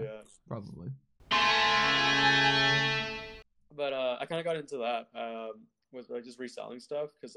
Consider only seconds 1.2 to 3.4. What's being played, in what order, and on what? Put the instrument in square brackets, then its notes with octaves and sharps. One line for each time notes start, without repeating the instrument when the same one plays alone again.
[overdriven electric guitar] C#3 C6 [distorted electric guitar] A3 [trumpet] G#5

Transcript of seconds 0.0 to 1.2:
yeah. Probably.